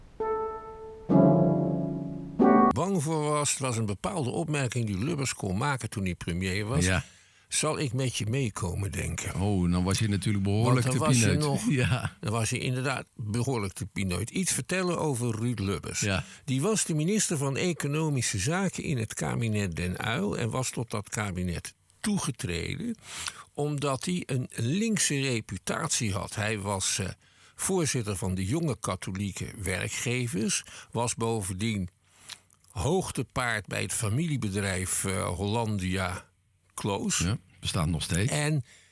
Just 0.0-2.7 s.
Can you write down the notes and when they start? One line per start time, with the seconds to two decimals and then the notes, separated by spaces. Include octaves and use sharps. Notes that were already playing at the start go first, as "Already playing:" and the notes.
0.20 A4
1.09 D3 D#3 F3 G3 C#4 E4
2.39 A3 B3 C#4 D4 F#4 G4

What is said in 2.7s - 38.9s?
bang voor was, was een bepaalde opmerking die Lubbers kon maken toen hij premier was. Ja. Zal ik met je meekomen denken? Oh, dan was je natuurlijk behoorlijk te dan was je pineut. nog- Ja. Dan was hij inderdaad behoorlijk te pinooit. Iets vertellen over Ruud Lubbers. Ja. Die was de minister van Economische Zaken in het kabinet Den Uyl... en was tot dat kabinet toegetreden... omdat hij een linkse reputatie had. Hij was eh, voorzitter van de jonge katholieke werkgevers... was bovendien hoogtepaard bij het familiebedrijf eh, Hollandia Ja, bestaat nog steeds. En